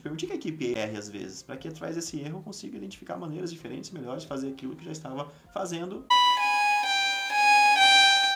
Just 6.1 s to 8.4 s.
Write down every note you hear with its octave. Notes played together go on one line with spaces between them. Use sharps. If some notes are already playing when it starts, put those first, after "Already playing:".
Already playing: B5
G#5
G5
G#5
G5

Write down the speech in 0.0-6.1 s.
permitir que a equipe erre às vezes, para que através desse erro consiga identificar maneiras diferentes, melhores de fazer aquilo que já estava fazendo,